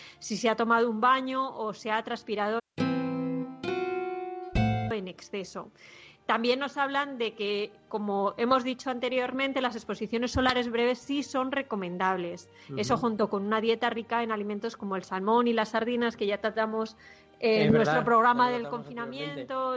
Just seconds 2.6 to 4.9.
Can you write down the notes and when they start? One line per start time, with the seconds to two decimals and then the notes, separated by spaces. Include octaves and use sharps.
2.78 E3 C4
3.63 F4 F#4
4.55 A2 A3 C5 F5 F#5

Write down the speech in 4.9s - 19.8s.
en exceso. También nos hablan de que, como hemos dicho anteriormente, las exposiciones solares breves sí son recomendables. Eso junto con una dieta rica en alimentos como el salmón y las sardinas que ya tratamos en nuestro programa del confinamiento